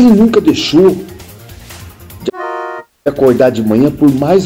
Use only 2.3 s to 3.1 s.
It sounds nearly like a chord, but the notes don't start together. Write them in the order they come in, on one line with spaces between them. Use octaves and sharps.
F#4 F4 D#5 A#4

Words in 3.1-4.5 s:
acordar de manhã, por mais